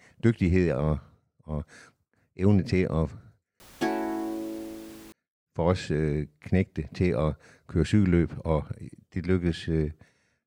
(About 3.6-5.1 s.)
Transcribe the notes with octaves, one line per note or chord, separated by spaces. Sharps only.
A3 C#4 E4 F#4